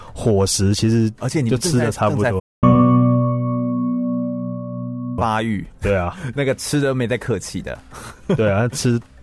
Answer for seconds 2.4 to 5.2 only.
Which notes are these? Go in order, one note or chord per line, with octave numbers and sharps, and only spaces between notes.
B2 F#3 B3 D5 C#6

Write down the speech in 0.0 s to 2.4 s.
伙食，其实而且你就吃的差不多。